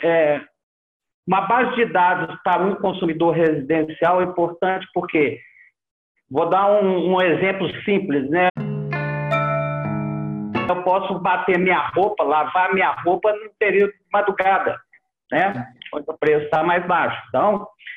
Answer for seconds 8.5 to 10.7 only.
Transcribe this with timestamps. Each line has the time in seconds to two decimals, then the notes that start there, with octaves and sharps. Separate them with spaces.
8.57 D2 G#3
8.93 D4 F4
9.31 E5 E6 D7
9.85 G#2
10.55 B2 B3 F4 A4 C#5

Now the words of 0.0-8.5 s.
É, uma base de dados para um consumidor residencial é importante porque Vou dar um, um, exemplo simples, né?